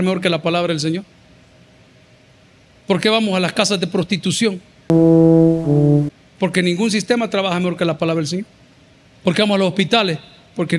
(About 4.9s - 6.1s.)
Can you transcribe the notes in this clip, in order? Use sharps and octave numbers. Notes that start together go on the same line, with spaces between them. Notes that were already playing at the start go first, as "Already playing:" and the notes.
Already playing: E3
D3